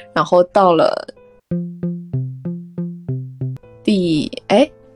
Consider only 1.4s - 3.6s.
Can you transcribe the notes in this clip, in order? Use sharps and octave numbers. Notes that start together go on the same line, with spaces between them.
F3
F3
C3
F3
F3
C3
C3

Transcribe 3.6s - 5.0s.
第哎，